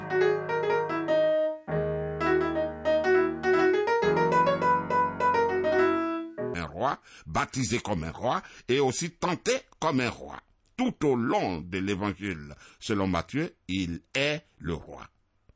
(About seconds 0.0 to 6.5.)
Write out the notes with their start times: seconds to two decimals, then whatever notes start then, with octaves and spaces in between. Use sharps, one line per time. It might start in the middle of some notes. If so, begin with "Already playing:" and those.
Already playing: G#1 G#2 F#3
0.10 F#4
0.21 G#4
0.49 A#4
0.63 G#4
0.70 A#4
0.89 E4
1.08 D#4
1.68 D#2 D#3 G#3
2.21 E4
2.26 F#4
2.41 E4
2.55 D#4
2.85 D#4
3.04 F#4
3.14 E4
3.43 F#4
3.53 E4
3.59 F#4
3.73 G#4
3.87 A#4
4.02 F#1 F#2 E3 G#4
4.16 A#4
4.32 B4
4.47 C#5
4.62 B4
4.90 B4
5.20 B4
5.34 A#4
5.49 F#4
5.64 D#4
5.72 F#4
5.79 E4
6.38 B2 G#3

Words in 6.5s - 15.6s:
un roi, baptisé comme un roi et aussi tenté comme un roi. Tout au long de l'évangile, selon Matthieu, il est le roi.